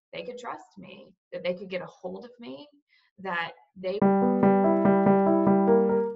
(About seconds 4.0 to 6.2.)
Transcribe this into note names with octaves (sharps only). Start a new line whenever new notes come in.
G3
B3
G3
E4
G3
G3
E4
G3
A#3
A#4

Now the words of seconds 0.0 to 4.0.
they could trust me, that they could get a hold of me, that they